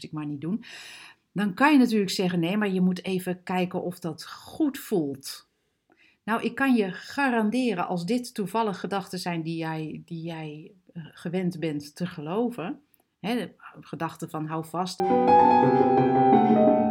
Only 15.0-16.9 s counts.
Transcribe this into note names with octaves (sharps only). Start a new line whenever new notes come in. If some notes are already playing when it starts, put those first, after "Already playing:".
Already playing: F#3 G5
B3
B3 G#5
A5
B3
G#5
C3
C3
C3 G5
C3
A3 F#5
A3
D#5
A3